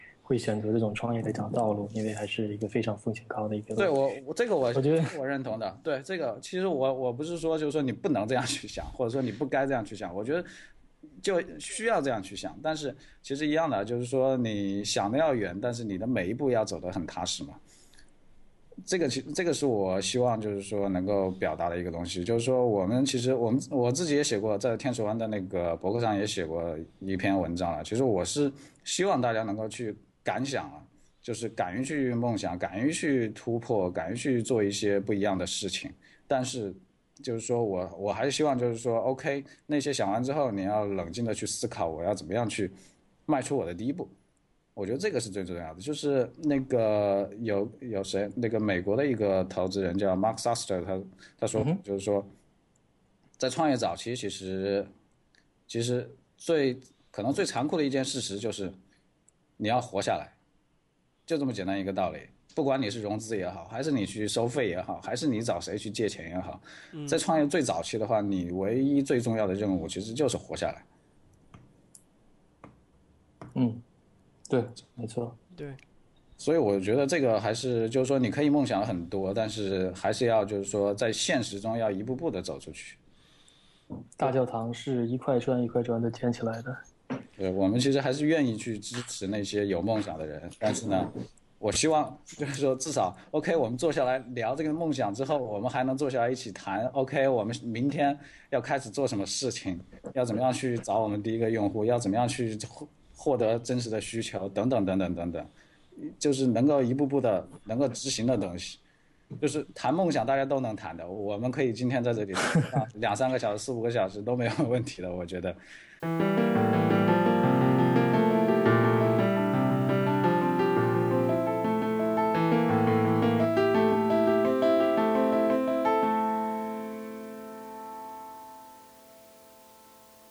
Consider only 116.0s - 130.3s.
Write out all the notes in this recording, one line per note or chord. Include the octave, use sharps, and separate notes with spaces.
E3
G3
A#3
A2
E3
G3
F3
A#3
C3
C3
F3
A#3
A3
E4
G4
A#2
A3
E4
G3
D4
C3
C3
G3
D4
F3
C4
G4
A#2
F3
C4
E4
A4
A3
A3
E4
A4
E3
A#3
A2
A2
E3
A#3
E4
G4
A3
A3
E4
G4
C4
E4
G4
A3
C4
E4
C4
E4
A4
A3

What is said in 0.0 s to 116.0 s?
会选择这种创业的一条道路，因为还是一个非常风险高的一个。对我，我这个我我觉得我 认同的。对这个，其实我我不是说就是说你不能这样去想，或者说你不该这样去想。我觉得就需要这样去想。但是其实一样的，就是说你想的要远，但是你的每一步要走得很踏实嘛。这个其这个是我希望就是说能够表达的一个东西，就是说我们其实我们我自己也写过，在天使湾的那个博客上也写过一篇文章了。其实我是希望大家能够去敢想啊，就是敢于去梦想，敢于去突破，敢于去做一些不一样的事情。但是 就是说我我还是希望就是说，OK，那些想完之后，你要冷静的去思考，我要怎么样去 迈出我的第一步。我觉得这个是最重要的，就是那个有有谁，那个美国的一个投资人叫 Mark Suster，他 他说就是说，在创业早期，其实其实最可能最残酷的一件事实就是你要活下来，就这么简单一个道理。不管你是融资也好，还是你去收费也好，还是你找谁去借钱也好，在创业最早期的话，你唯一最重要的任务其实就是活下来。嗯。对，没错，对，所以我觉得这个还是就是说，你可以梦想很多，但是还是要就是说，在现实中要一步步的走出去。大教堂是一块砖一块砖的建起来的。对，我们其实还是愿意去支持那些有梦想的人，但是呢，我希望就是说，至少 OK，我们坐下来聊这个梦想之后，我们还能坐下来一起谈 OK，我们明天 要开始做什么事情，要怎么样去找我们第一个用户，要怎么样去。获得真实的需求等等等等等等，就是能够一步步的能够执行的东西，就是谈梦想大家都能谈的，我们可以今天在这里两三个小时、四五个小时都没有问题的，我觉得。